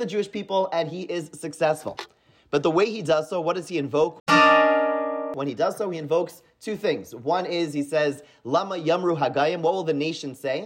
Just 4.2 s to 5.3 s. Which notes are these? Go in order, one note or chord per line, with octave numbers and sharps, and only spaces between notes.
C#4 D4 A#4 D5 D#5 A#5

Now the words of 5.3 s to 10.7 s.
When he does so, he invokes two things. One is he says, Lama Yamru Hagayim, what will the nation say?